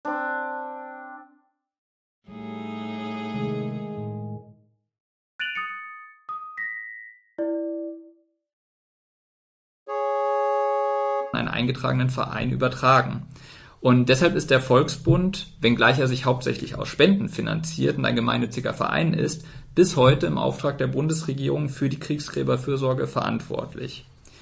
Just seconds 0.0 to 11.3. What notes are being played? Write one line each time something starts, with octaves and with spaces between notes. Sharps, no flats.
C4 D4
A2 G3 D#4 G#4
C3 D#3 G#3
A2
F#6 A6 D7 D#7 F7 F#7
D#6 A6 C#7
D#6
A#6 B6
E4 D5
G#4 C#5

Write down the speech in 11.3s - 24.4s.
einen eingetragenen Verein übertragen. Und deshalb ist der Volksbund, wenngleich er sich hauptsächlich aus Spenden finanziert und ein gemeinnütziger Verein ist, bis heute im Auftrag der Bundesregierung für die Kriegsgräberfürsorge verantwortlich.